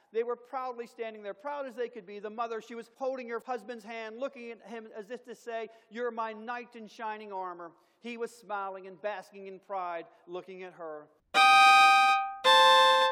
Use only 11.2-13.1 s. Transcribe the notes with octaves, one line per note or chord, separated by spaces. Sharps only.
G5 D#6
C5 A5